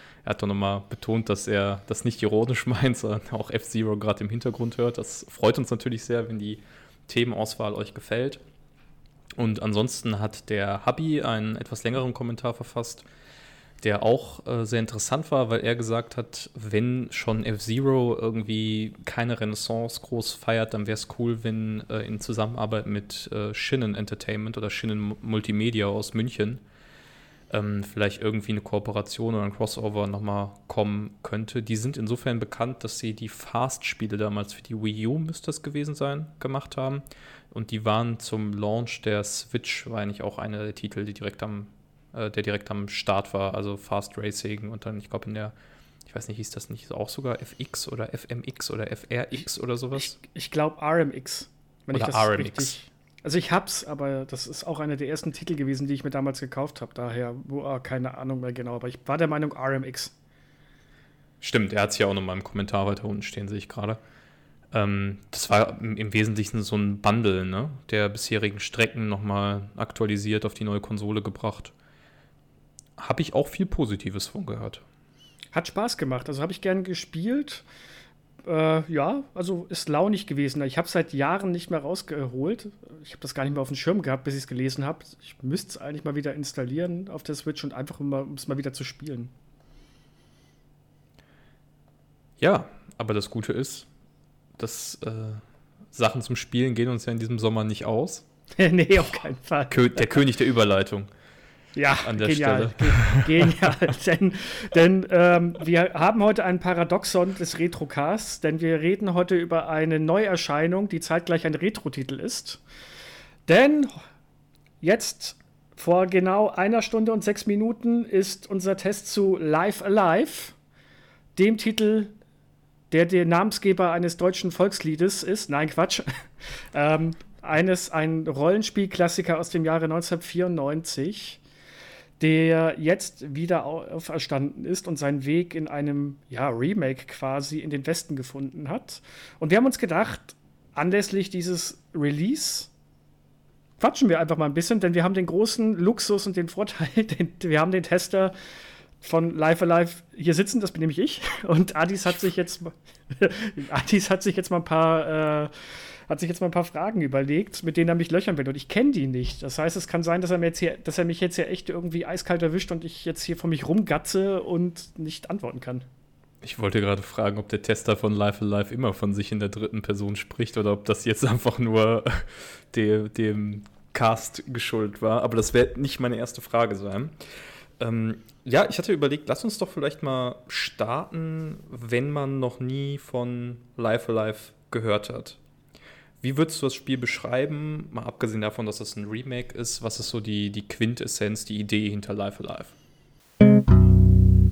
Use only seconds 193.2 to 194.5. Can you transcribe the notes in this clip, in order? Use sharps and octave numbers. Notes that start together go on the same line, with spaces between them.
C3 G#3
B1 F#2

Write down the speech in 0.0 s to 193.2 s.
Er hat doch nochmal betont, dass er das nicht ironisch meint, sondern auch F-Zero gerade im Hintergrund hört. Das freut uns natürlich sehr, wenn die Themenauswahl euch gefällt. Und ansonsten hat der Hubby einen etwas längeren Kommentar verfasst, der auch äh, sehr interessant war, weil er gesagt hat, wenn schon F-Zero irgendwie keine Renaissance groß feiert, dann wäre es cool, wenn äh, in Zusammenarbeit mit äh, Shinnen Entertainment oder Shinnen Multimedia aus München ähm, vielleicht irgendwie eine Kooperation oder ein Crossover nochmal kommen könnte. Die sind insofern bekannt, dass sie die Fast-Spiele damals für die Wii U, müsste das gewesen sein, gemacht haben. Und die waren zum Launch der Switch, war eigentlich auch einer der Titel, die direkt am, äh, der direkt am Start war, also Fast Racing und dann, ich glaube, in der ich weiß nicht, hieß das nicht auch sogar FX oder FMX oder FRX oder sowas? Ich, ich glaube RMX. Wenn oder ich das RMX. richtig also ich hab's, aber das ist auch einer der ersten Titel gewesen, die ich mir damals gekauft habe. Daher, boah, keine Ahnung mehr genau. Aber ich war der Meinung RMX. Stimmt, er hat es ja auch noch mal im Kommentar weiter unten stehen, sehe ich gerade. Ähm, das war im Wesentlichen so ein Bundle, ne? Der bisherigen Strecken noch mal aktualisiert auf die neue Konsole gebracht. Habe ich auch viel Positives von gehört. Hat Spaß gemacht. Also habe ich gern gespielt. Äh, ja, also ist launig gewesen. Ich habe es seit Jahren nicht mehr rausgeholt. Ich habe das gar nicht mehr auf dem Schirm gehabt, bis ich es gelesen habe. Ich müsste es eigentlich mal wieder installieren auf der Switch und einfach um es mal wieder zu spielen. Ja, aber das Gute ist, dass äh, Sachen zum Spielen gehen uns ja in diesem Sommer nicht aus. nee, auf keinen Fall. Der König der Überleitung. Ja, genial, Stelle. Genial. denn denn ähm, wir haben heute ein Paradoxon des Retrocasts, denn wir reden heute über eine Neuerscheinung, die zeitgleich ein Retro-Titel ist. Denn jetzt vor genau einer Stunde und sechs Minuten ist unser Test zu Live Alive, dem Titel, der der Namensgeber eines deutschen Volksliedes ist. Nein, Quatsch. ähm, eines, ein Rollenspielklassiker aus dem Jahre 1994 der jetzt wieder auferstanden ist und seinen Weg in einem ja, Remake quasi in den Westen gefunden hat. Und wir haben uns gedacht, anlässlich dieses Release quatschen wir einfach mal ein bisschen, denn wir haben den großen Luxus und den Vorteil, den, wir haben den Tester von Live Alive hier sitzen, das bin nämlich ich. Und Adis hat sich jetzt, Adis hat sich jetzt mal ein paar äh, hat sich jetzt mal ein paar Fragen überlegt, mit denen er mich löchern will. Und ich kenne die nicht. Das heißt, es kann sein, dass er, mir jetzt hier, dass er mich jetzt hier echt irgendwie eiskalt erwischt und ich jetzt hier vor mich rumgatze und nicht antworten kann. Ich wollte gerade fragen, ob der Tester von Life Alive immer von sich in der dritten Person spricht oder ob das jetzt einfach nur dem, dem Cast geschuldet war. Aber das wird nicht meine erste Frage sein. Ähm, ja, ich hatte überlegt, lass uns doch vielleicht mal starten, wenn man noch nie von Life Alive gehört hat. Wie würdest du das Spiel beschreiben, mal abgesehen davon, dass es ein Remake ist? Was ist so die, die Quintessenz, die Idee hinter Life Alive?